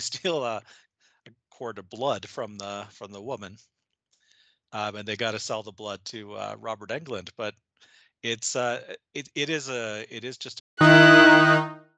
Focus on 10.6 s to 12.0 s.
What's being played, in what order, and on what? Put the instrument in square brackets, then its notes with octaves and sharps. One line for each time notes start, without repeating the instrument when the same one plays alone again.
[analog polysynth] D#3 D#4 [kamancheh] E4 F#6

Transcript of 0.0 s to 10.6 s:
steal a, a quart of blood from the from the woman, um, and they got to sell the blood to uh, Robert Englund. but it's uh it, it is a it is just